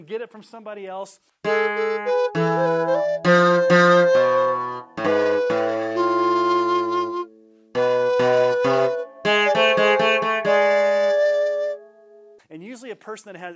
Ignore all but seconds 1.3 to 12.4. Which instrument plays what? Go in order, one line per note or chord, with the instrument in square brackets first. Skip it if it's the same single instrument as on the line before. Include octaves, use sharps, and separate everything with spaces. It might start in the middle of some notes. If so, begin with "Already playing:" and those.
[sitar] G#3 [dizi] A4
[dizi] A4
B4
[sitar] E3 [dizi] A4
[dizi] C5
B4
C5
D5
[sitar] F3 [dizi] C5
[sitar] F3
B2
A2
[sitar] G#2 [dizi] B4
[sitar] A2
[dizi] F4
[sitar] B2 [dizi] B4
[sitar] B2
C3
G#3
[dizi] D5
[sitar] A3 [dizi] C5
[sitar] G#3
A3
A3
[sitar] G#3 [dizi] D5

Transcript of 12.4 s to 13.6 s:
And usually a person that has,